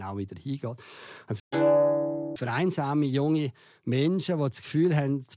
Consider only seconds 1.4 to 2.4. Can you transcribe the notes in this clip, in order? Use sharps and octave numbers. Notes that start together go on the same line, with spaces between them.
D3 E3 G#4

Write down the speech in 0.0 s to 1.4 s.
auch wieder hingeht. Also